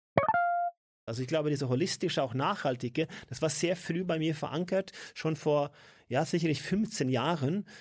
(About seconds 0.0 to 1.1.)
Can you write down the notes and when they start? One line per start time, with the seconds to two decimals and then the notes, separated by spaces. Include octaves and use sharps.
0.17 C#5
0.23 D#5
0.28 A5
0.34 F5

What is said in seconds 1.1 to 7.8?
Also ich glaube, diese holistische, auch nachhaltige, das war sehr früh bei mir verankert, schon vor ja, sicherlich 15 Jahren,